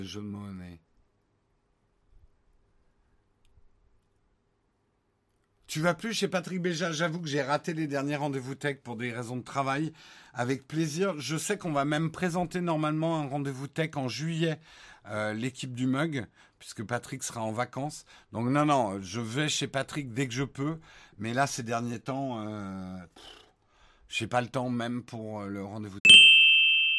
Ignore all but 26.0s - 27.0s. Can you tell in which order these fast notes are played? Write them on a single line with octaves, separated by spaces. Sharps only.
E7 G7 F7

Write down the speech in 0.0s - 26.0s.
les jeux de monnaie. Tu vas plus chez Patrick Béja. J'avoue que j'ai raté les derniers rendez-vous tech pour des raisons de travail. Avec plaisir. Je sais qu'on va même présenter normalement un rendez-vous tech en juillet, euh, l'équipe du mug, puisque Patrick sera en vacances. Donc non, non, je vais chez Patrick dès que je peux. Mais là, ces derniers temps, euh, j'ai pas le temps même pour euh, le rendez-vous